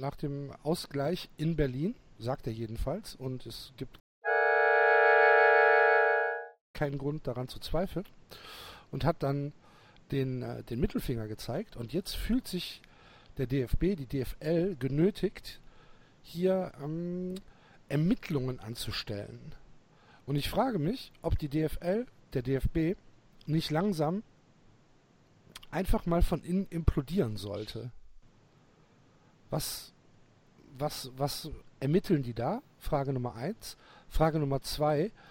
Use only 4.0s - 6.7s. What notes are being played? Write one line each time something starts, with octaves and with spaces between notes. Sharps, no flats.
A4 A#4 D5 E5 F#5 G#5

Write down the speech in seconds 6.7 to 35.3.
keinen Grund daran zu zweifeln. Und hat dann den, äh, den Mittelfinger gezeigt. Und jetzt fühlt sich der DFB, die DFL, genötigt, hier ähm, Ermittlungen anzustellen. Und ich frage mich, ob die DFL, der DFB, nicht langsam einfach mal von innen implodieren sollte. Was, was, was ermitteln die da? Frage Nummer eins. Frage Nummer zwei.